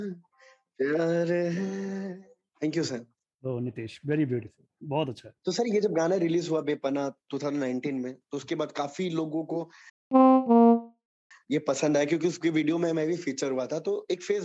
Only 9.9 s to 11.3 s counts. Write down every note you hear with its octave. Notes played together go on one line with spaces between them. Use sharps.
C4
A#3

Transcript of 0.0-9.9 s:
प्यार है। Thank you sir O Nitesh very beautiful बहुत अच्छा है। तो सर ये जब गाना रिलीज़ हुआ बेपना 2019 में तो उसके बाद काफ़ी लोगों को